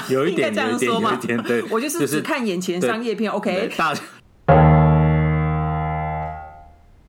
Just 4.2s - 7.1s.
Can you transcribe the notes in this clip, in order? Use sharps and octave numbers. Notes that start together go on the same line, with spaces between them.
D#2 A4 C#5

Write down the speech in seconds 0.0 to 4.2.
有一点这样说吗？对， 我就是只看眼前商业片。OK，大